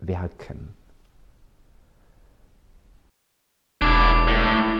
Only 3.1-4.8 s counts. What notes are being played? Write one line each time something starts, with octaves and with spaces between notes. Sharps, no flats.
E1 D4 E4 D6
A2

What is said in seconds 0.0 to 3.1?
Werken.